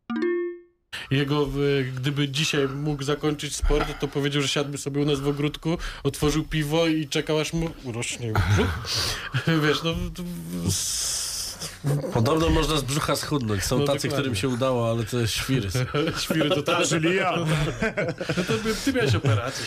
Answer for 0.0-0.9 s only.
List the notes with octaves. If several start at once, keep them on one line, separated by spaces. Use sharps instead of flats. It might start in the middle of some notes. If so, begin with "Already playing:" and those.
A#3
D#4
F4